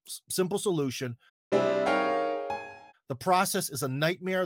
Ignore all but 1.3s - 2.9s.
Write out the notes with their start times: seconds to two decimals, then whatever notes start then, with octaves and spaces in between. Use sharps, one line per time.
1.52 C3 G3 C4 D4 E4 G#4
1.86 D#4 G#4 A#4 C#5 F5 G5
2.50 G#5